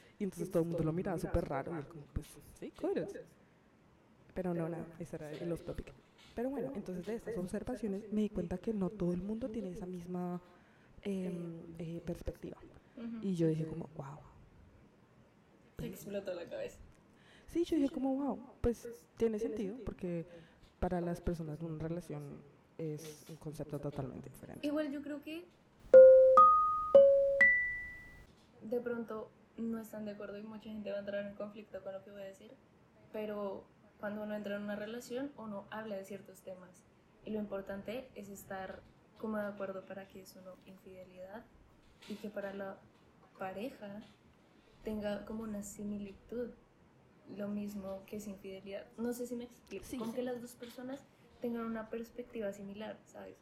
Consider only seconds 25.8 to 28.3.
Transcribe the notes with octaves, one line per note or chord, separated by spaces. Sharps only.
C5
D#6
C#5
B6